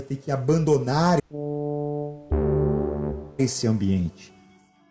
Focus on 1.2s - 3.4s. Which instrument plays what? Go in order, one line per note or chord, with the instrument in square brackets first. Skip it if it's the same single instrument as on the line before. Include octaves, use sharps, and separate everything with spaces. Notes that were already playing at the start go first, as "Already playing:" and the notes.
[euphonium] D3
[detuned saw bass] D2 [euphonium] G4